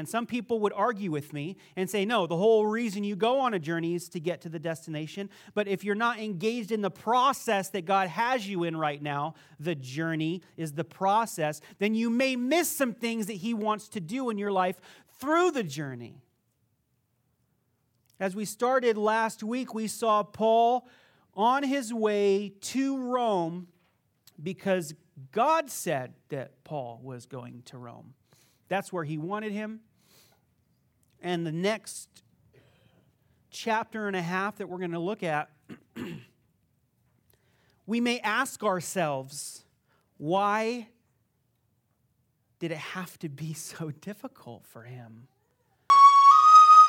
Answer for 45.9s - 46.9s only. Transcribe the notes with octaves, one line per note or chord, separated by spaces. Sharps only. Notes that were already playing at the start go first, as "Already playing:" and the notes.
Already playing: C#6
D#6